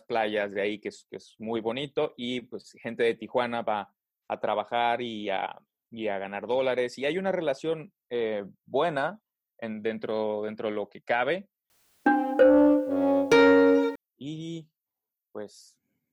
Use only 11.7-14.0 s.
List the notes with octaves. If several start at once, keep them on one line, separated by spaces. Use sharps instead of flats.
C4 D4
D4 C5
F#2 C#4
C#4 A#4